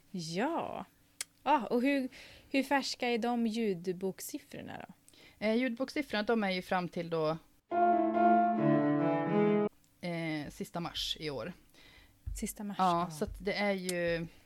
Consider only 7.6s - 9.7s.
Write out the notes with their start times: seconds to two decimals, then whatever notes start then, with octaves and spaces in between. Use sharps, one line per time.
7.71 A3 F4
7.92 E4
8.14 A3 F4
8.57 D3 E4
9.00 E3
9.29 G#3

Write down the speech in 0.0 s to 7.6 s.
Ja. Ah, och hur, hur färska är de ljudbokssiffrorna då? Eh, ljudbokssiffrorna, de är ju fram till då